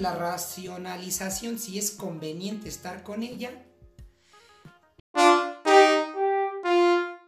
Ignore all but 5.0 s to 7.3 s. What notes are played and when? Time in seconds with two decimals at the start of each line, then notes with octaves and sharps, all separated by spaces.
5.16 D4 F4
5.66 D#4 G4
6.15 G4
6.64 F4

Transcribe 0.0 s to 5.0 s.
la racionalización si es conveniente estar con ella,